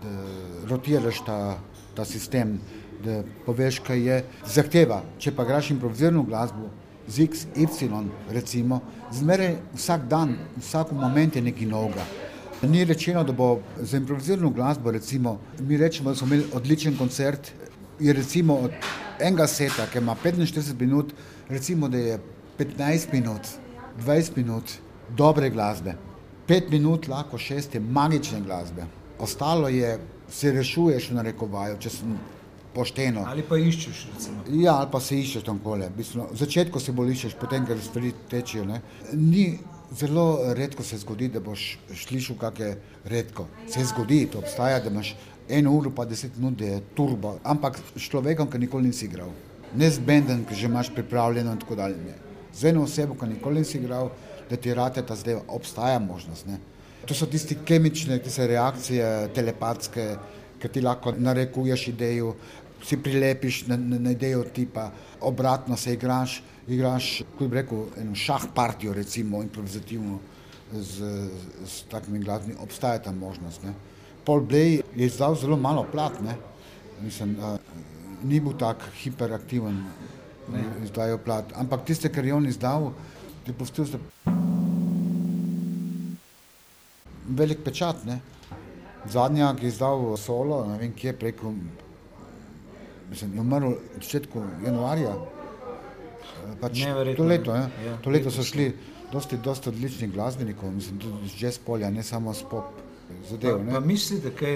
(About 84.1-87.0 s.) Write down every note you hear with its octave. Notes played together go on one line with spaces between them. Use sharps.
F3 G3 A3 B3